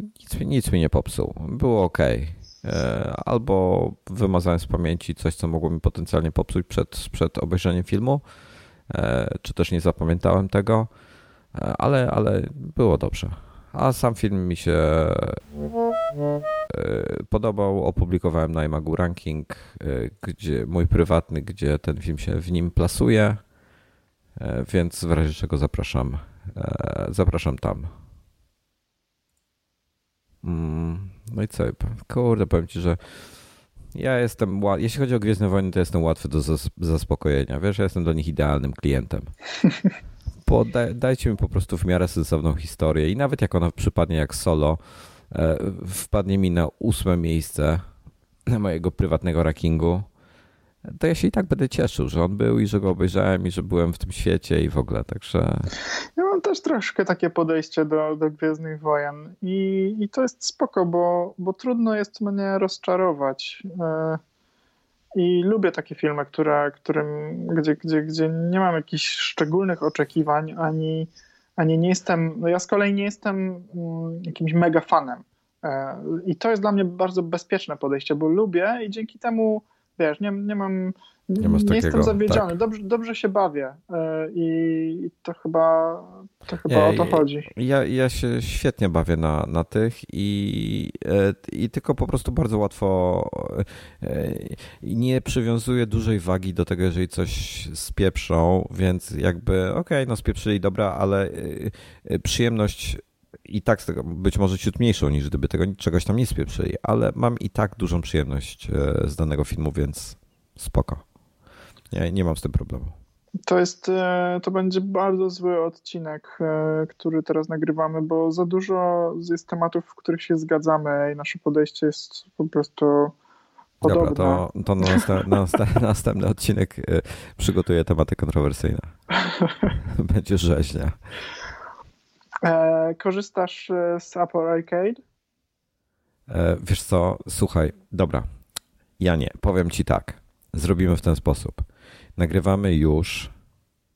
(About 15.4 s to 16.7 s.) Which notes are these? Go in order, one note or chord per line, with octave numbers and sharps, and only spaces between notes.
D2
A#3
E5
D3
D#5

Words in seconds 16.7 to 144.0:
podobał. Opublikowałem na Imagu ranking, gdzie mój prywatny, gdzie ten film się w nim plasuje, więc w razie czego zapraszam, zapraszam tam. Mm, no i co? Kurde, powiem ci, że ja jestem, jeśli chodzi o Gwiezdne Wojny, to jestem łatwy do zaspokojenia. Wiesz, ja jestem dla nich idealnym klientem. dajcie mi po prostu w miarę sensowną historię i nawet jak ona przypadnie jak solo, e, wpadnie mi na ósme miejsce mojego prywatnego rankingu, to ja się i tak będę cieszył, że on był i że go obejrzałem i że byłem w tym świecie i w ogóle, także... Ja mam też troszkę takie podejście do, do Gwiezdnych Wojen i, i to jest spoko, bo, bo trudno jest mnie rozczarować. E, I lubię takie filmy, które, którym, gdzie, gdzie, gdzie nie mam jakichś szczególnych oczekiwań, ani, ani nie jestem, no ja z kolei nie jestem mm, jakimś mega fanem. E, I to jest dla mnie bardzo bezpieczne podejście, bo lubię i dzięki temu, wiesz, nie, nie mam nie, nie jestem zawiedziony, tak. dobrze, dobrze się bawię e, i to chyba, to chyba nie, o to chodzi. Ja, ja się świetnie bawię na, na tych i, e, i tylko po prostu bardzo łatwo e, nie przywiązuję dużej wagi do tego, jeżeli coś spieprzą, więc jakby okej, okay, no spieprzyli, dobra, ale przyjemność i tak z tego być może ciut mniejszą niż gdyby tego czegoś tam nie spieprzyli, ale mam i tak dużą przyjemność z danego filmu, więc spoko. Nie, nie mam z tym problemu. To jest, e, to będzie bardzo zły odcinek, e, który teraz nagrywamy, bo za dużo jest tematów, w których się zgadzamy i nasze podejście jest po prostu podobne. Dobra, to, to na, na, na następny odcinek e, przygotuję tematy kontrowersyjne. Będzie rzeźnia. Korzystasz z Apple Arcade? Wiesz co, słuchaj, dobra. Ja nie, powiem ci tak. Zrobimy w ten sposób. Nagrywamy już